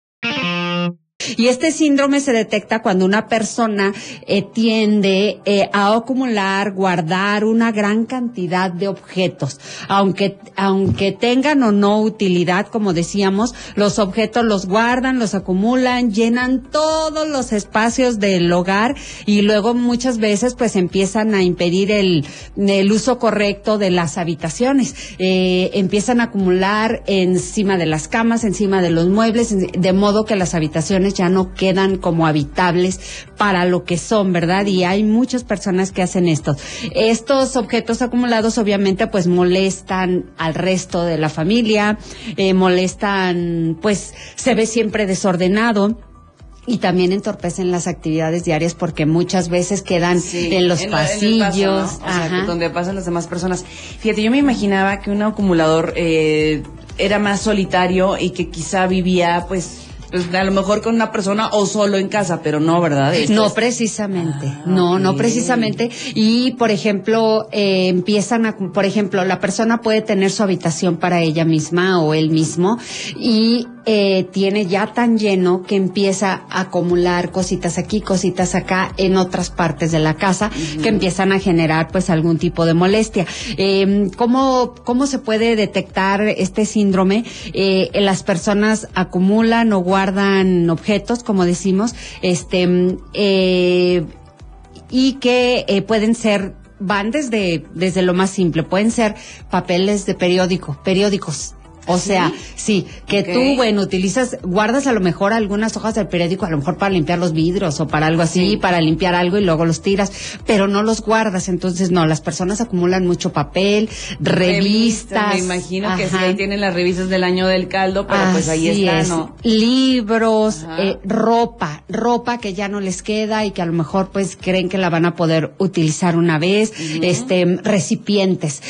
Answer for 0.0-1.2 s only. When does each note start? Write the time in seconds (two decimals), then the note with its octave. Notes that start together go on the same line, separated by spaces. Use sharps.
0.24 A#3
0.30 D4
0.36 C4
0.42 F3